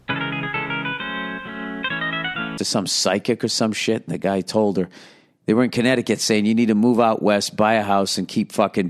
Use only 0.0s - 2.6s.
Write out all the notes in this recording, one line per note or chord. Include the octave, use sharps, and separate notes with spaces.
C#3 E3 G#3 C#4 B4
A4
A#4
G#4
G#4
C#3 E3 G#3 C#4 A4
A#4
B4
F#3 A3 C#4 C5
F#3 A3 C#4
C5
E3 A3 C#4 C#5
D#5
E5
F#5
E3 A3 C#4 F5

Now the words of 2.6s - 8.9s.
to some psychic or some shit, and the guy told her they were in Connecticut saying you need to move out west, buy a house, and keep fucking